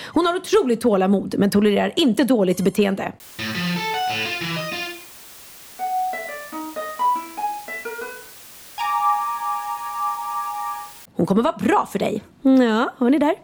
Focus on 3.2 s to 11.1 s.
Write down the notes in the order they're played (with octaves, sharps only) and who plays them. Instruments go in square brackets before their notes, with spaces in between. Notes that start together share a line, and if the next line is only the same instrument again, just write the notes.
[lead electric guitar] A2
F3
A4
F#5
A2
F4
E3
D#5
F4
[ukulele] F#5
E5
D5
D#4
D#5
B5
E4
G#5
E5
A#4
B4
[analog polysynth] G#5 A#5 D6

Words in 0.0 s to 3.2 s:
hon har otroligt tålamod men tolererar inte dåligt beteende.